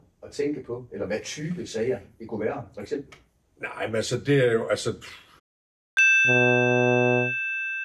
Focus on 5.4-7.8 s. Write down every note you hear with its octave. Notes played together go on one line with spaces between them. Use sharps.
G6 E7
B2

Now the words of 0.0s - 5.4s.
at tænke på? Eller hvad type sager det kunne være, for eksempel? Nej, men altså, det er jo, altså,